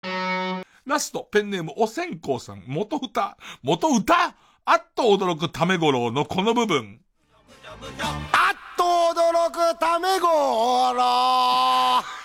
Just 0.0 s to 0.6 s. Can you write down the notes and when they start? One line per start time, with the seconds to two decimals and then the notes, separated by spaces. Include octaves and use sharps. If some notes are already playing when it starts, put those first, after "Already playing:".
0.04 F#3